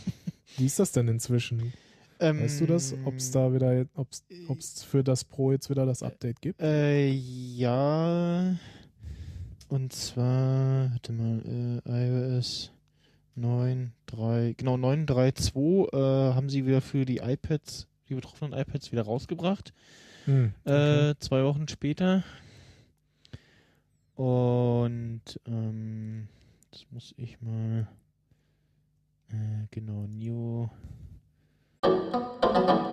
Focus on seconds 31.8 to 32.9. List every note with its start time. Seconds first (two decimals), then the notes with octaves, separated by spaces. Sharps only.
31.84 F#2 D#3 E3 F#3 A3 D4
32.14 B3
32.43 G#3 A3 D4 F4 B4 C5
32.55 F#3 B3 A5 B5
32.68 D3 E3 G3 A#3 B3 C#4